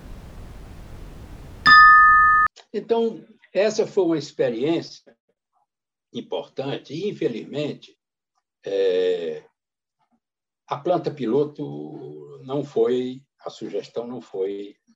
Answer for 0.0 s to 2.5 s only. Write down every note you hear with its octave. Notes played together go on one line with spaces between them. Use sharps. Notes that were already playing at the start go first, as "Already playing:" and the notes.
D#6 A6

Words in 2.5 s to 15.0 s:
então, essa foi uma experiência importante e, infelizmente, é, a planta piloto não foi, a sugestão não foi